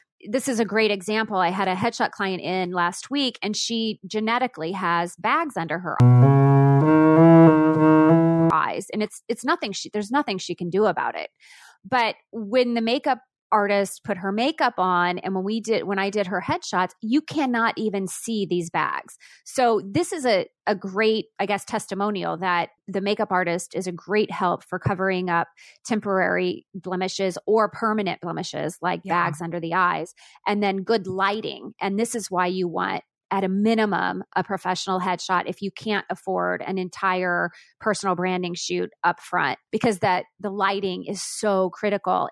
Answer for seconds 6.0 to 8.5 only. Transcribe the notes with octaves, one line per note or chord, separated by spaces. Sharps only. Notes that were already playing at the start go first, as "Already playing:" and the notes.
Already playing: B2
C#3
D#3
E3
D#3
D#3
E3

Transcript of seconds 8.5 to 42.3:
eyes and it's it's nothing she there's nothing she can do about it. But when the makeup artist put her makeup on and when we did when I did her headshots, you cannot even see these bags. So this is a a great, I guess, testimonial that the makeup artist is a great help for covering up temporary blemishes or permanent blemishes like yeah. bags under the eyes. And then good lighting. And this is why you want at a minimum a professional headshot if you can't afford an entire personal branding shoot up front because that the lighting is so critical